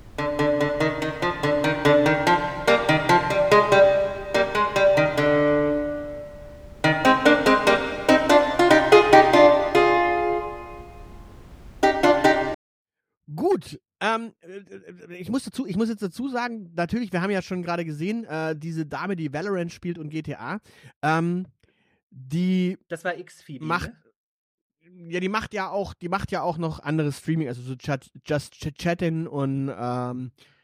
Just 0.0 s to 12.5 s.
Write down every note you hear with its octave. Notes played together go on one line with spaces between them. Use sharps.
D3
D3
D3
D#3
D#3
F3
D3
D#3
D3
D#3
F3
G3 A#3
D#3
F3
G3
G#3
G3
G3 A#3
G#3
G3
D#3
D3
D#3
G#3 C4
A#3 D4
G#3 C4
G3 A#3
C4 D#4
D4 F4
F4
D#4 G4
F4 G#4
D#4 G4
D4 F4
F4 G#4
D#4 G4
D4 F4
D#4 G4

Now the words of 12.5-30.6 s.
Gut. Ähm, äh, ich muss dazu, ich muss jetzt dazu sagen, natürlich, wir haben ja schon gerade gesehen, äh, diese Dame, die Valorant spielt und GTA, ähm, die Das war X-Feed. macht, Ne? ja, die macht ja auch, die macht ja auch noch anderes Streaming, also so Chat, Just Ch Chatting und ähm,